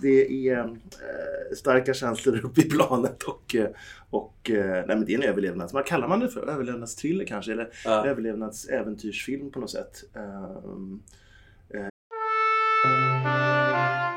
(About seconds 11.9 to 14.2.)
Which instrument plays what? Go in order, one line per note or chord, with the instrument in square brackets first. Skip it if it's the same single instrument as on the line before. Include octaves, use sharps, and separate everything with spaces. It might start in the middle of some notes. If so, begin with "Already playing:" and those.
[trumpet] A4
[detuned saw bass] C3
[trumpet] D4
F4